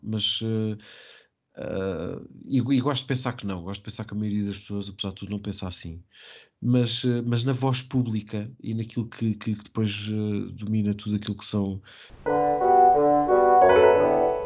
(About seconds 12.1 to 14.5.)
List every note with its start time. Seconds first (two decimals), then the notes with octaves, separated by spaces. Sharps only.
12.26 D3 B4
12.60 G3 B3 F#4
12.94 D3
13.28 G3 B3 F#4
13.61 F#2 C#5
13.69 B4
13.76 A4
13.83 B4
13.95 D3 G3 B3 E4